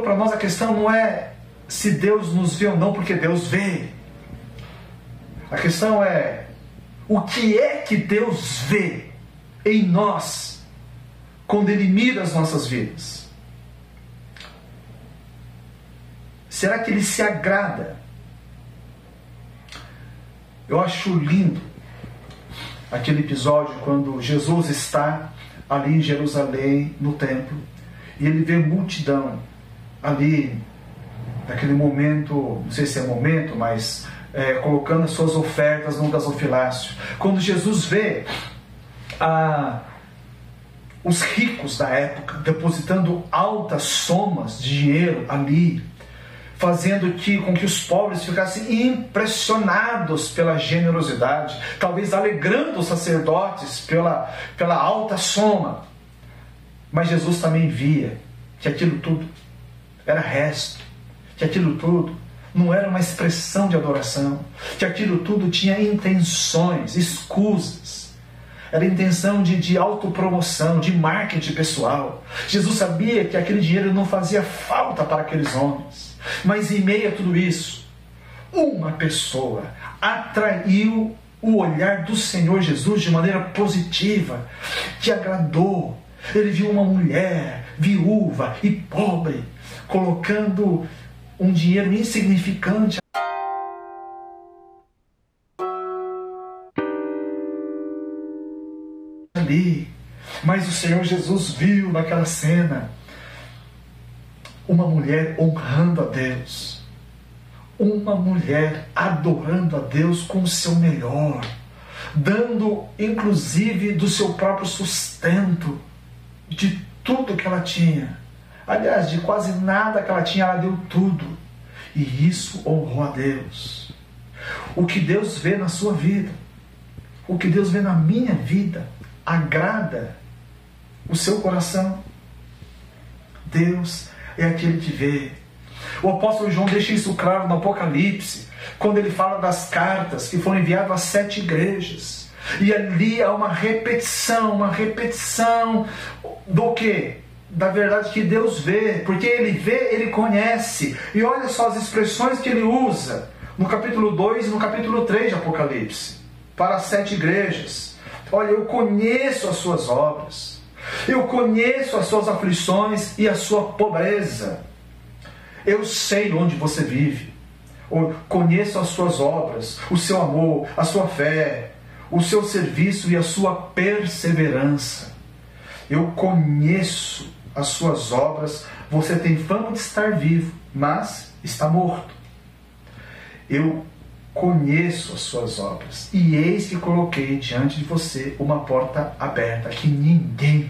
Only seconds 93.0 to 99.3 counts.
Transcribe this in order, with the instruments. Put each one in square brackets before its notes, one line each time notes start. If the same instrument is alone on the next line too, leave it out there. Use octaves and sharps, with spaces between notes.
[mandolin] F4 G4 D#5 A#5
[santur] F#3 E5 E6
[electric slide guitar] D4 D#4 G4 B4